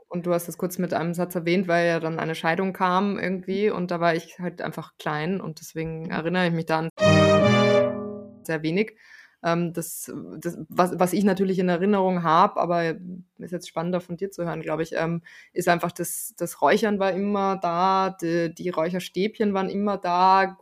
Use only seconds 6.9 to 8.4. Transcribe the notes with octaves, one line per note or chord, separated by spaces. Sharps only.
G2 D#3 G3 D#5
B2 G#3 D5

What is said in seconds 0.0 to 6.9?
Und du hast es kurz mit einem Satz erwähnt, weil ja dann eine Scheidung kam irgendwie und da war ich halt einfach klein und deswegen erinnere ich mich da an